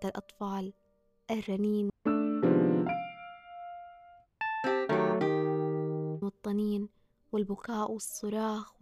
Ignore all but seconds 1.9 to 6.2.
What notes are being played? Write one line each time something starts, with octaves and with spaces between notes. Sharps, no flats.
A3 D4 E6
C3 D#3 F3 G#3 B3 D4
F5 D7
A5
C4 G4
D#3 F#3 A3 G4
D#3 G4